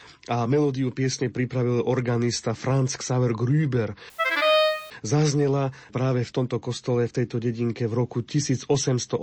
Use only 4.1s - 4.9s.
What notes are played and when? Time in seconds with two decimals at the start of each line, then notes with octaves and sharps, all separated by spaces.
4.19 E5
4.25 C5
4.30 E4
4.36 D4
4.41 D#5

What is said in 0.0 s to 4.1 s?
a melódiu piesne pripravil organista Franz Xaver Grüber.